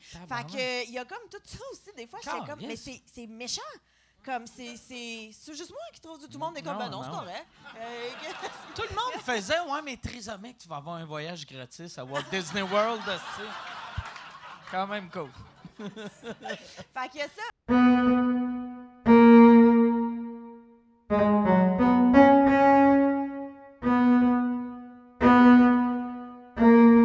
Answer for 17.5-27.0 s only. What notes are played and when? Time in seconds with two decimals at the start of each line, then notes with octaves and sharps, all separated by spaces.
17.69 B3
19.06 A#3
21.11 G#3
21.46 F#3
21.79 B3
22.14 C#4
22.47 C#4
23.84 B3
25.21 B3
26.58 A#3